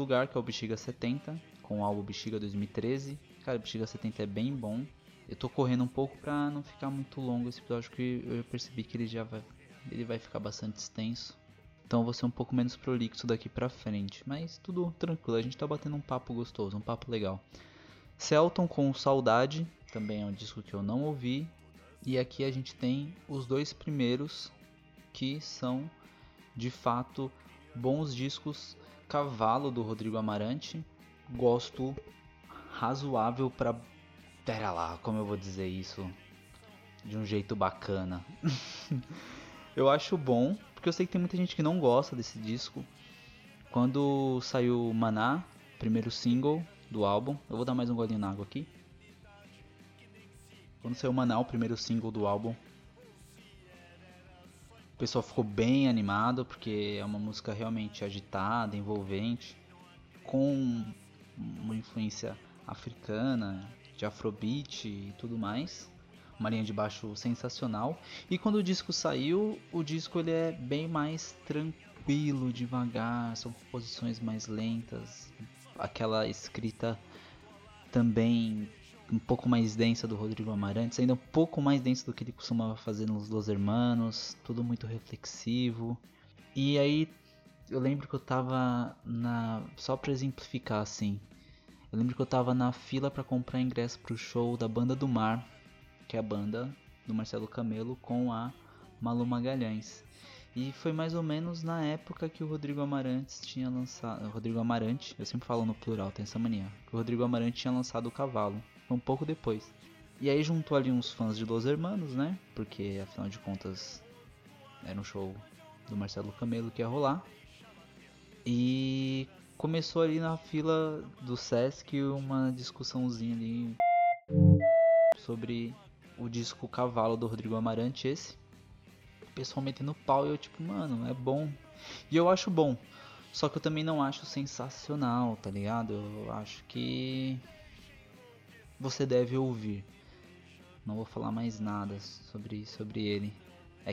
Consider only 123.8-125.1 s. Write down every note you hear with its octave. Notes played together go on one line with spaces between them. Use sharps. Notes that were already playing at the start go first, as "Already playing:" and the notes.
Already playing: F5
G2 D3 F3
E5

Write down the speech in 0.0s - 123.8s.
lugar, que é o Bexiga 70, com o álbum Bexiga 2013. Cara, Bexiga 70 é bem bom. Eu tô correndo um pouco pra não ficar muito longo esse episódio, que eu percebi que ele já vai, ele vai ficar bastante extenso. Então vou ser um pouco menos prolixo daqui pra frente. Mas tudo tranquilo, a gente tá batendo um papo gostoso, um papo legal. Celton com Saudade, também é um disco que eu não ouvi. E aqui a gente tem os dois primeiros que são de fato bons discos. Cavalo do Rodrigo Amarante, gosto razoável para Pera lá, como eu vou dizer isso de um jeito bacana. eu acho bom, porque eu sei que tem muita gente que não gosta desse disco. Quando saiu Maná, primeiro single do álbum, eu vou dar mais um golinho na água aqui. Quando saiu Maná, o primeiro single do álbum, o pessoal ficou bem animado porque é uma música realmente agitada, envolvente, com uma influência africana, de afrobeat e tudo mais. Uma linha de baixo sensacional. E quando o disco saiu, o disco ele é bem mais tranquilo, devagar, são composições mais lentas, aquela escrita também um pouco mais densa do Rodrigo Amarantes, ainda um pouco mais densa do que ele costumava fazer nos Los Hermanos, tudo muito reflexivo. E aí eu lembro que eu tava na só para exemplificar assim, eu lembro que eu tava na fila para comprar ingresso pro show da Banda do Mar, que é a banda do Marcelo Camelo com a Malu Magalhães. E foi mais ou menos na época que o Rodrigo Amarantes tinha lançado. Rodrigo Amarante, eu sempre falo no plural, tem essa mania. Que o Rodrigo Amarante tinha lançado o Cavalo, um pouco depois. E aí juntou ali uns fãs de Los Hermanos, né? Porque afinal de contas era um show do Marcelo Camelo que ia rolar. E começou ali na fila do Sesc uma discussãozinha ali